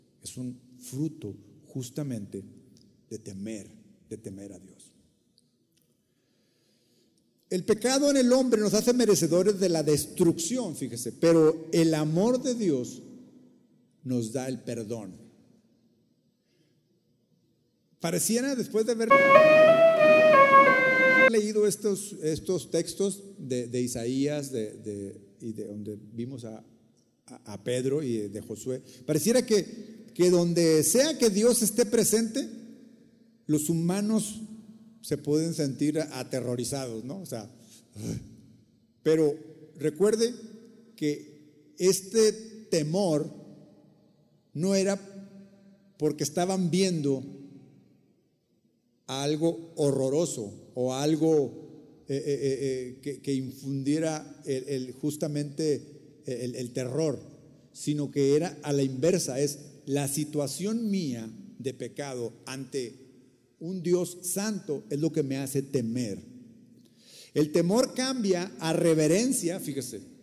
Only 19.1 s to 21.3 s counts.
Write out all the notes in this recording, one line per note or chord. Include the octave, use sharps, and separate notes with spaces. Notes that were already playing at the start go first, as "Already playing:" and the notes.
Already playing: C#5
D#5
E5
D#5
C#5
C5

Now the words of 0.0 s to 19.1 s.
es un fruto justamente de temer, de temer a Dios. El pecado en el hombre nos hace merecedores de la destrucción, fíjese, pero el amor de Dios nos da el perdón. Pareciera, después de haber